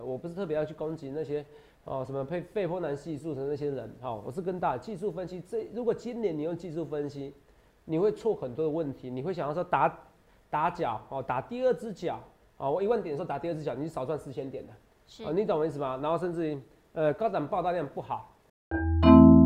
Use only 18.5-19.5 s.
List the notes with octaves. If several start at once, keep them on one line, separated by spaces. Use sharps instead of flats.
E2
E3 A3 C4 E4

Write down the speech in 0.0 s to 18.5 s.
我不是特别要去攻击那些。哦，什么费费波南系数的那些人，哈，我是跟大技术分析。这如果今年你用技术分析，你会错很多的问题，你会想要说打打脚，哦，打第二只脚，哦，我一万点的时候打第二只脚，你少赚四千点的，是，你懂我意思吗？然后甚至于，呃，高涨爆大量不好，